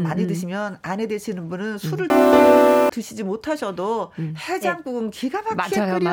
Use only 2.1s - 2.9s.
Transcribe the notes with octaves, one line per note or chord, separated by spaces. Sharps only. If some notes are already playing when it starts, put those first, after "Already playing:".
Already playing: C4 D4 E4 F#4
B3 D4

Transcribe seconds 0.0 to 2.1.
많이 음. 드시면 아내 되시는 분은 술을 음.